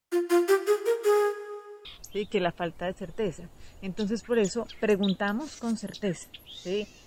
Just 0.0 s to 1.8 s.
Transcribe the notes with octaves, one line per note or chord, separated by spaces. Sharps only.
F4
F4
G4
G#4
A#4
G#4